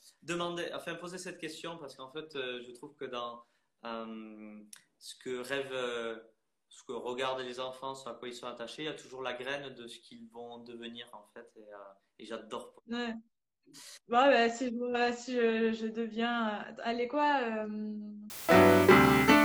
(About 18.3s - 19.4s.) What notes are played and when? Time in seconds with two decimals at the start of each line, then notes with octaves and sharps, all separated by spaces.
18.49 G2 F#3 B3 E4
18.89 D2 C3 G3
19.28 A3 D4 A4